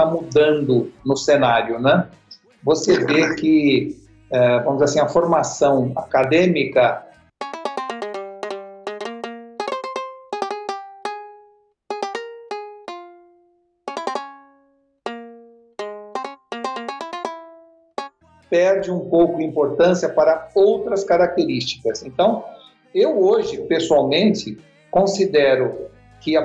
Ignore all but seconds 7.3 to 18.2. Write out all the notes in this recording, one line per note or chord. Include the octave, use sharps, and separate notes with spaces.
C#4
E4
C#4
C4
A#3
G#3
G3
G#3
G3
G#3
G#3
A#3
A#3
G#4
C#5
C5
C5
C5
G#4
G4
G#4
G4
G#4
G#4
G4
A#4
G#4
F4
C#4
E4
C4
C#4
A#3
G#3
C4
C#4
A#3
C4
A#3
C#4
E4
F4
E4
C#4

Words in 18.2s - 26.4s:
perde um pouco importância para outras características. Então, eu hoje, pessoalmente, considero que a